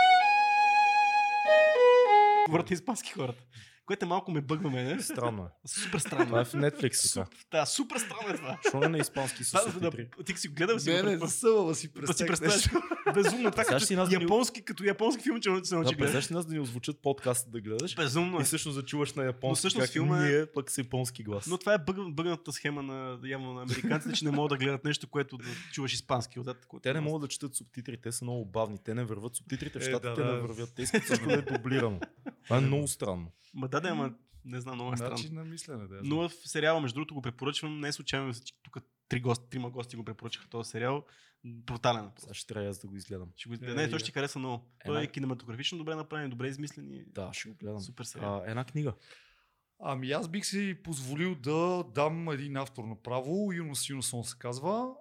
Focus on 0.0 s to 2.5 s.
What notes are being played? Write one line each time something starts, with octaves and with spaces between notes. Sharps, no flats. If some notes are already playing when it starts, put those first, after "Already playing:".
Already playing: F#5
G#5
D#5
B4
G#4